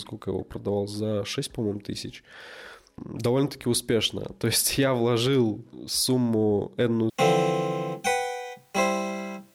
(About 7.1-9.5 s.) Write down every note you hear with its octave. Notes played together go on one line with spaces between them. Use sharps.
D3 E3 F3 C4
B4 F#5 G5
G3 E4 C5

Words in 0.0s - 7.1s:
сколько его продавал, за 6, по-моему, тысяч. Довольно-таки успешно. То есть я вложил сумму, энную